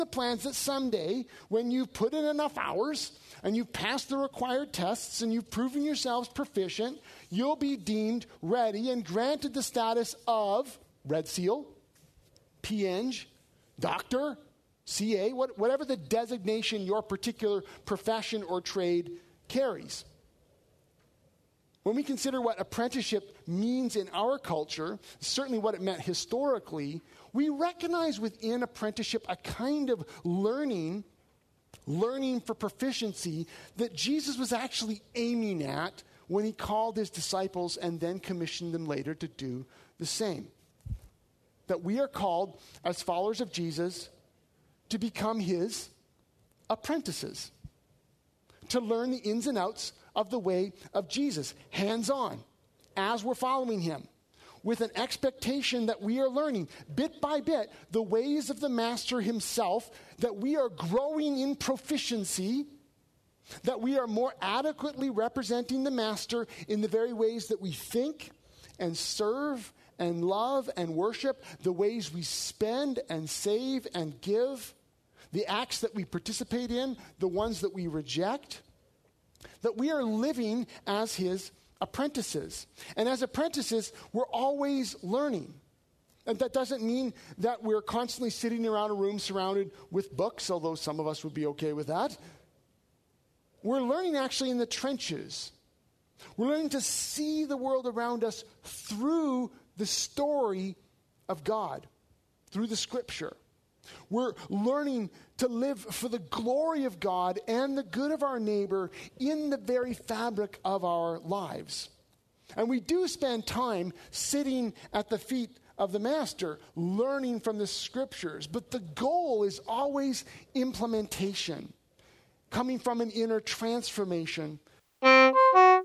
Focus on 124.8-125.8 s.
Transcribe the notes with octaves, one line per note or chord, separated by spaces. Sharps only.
C4
C5
F#4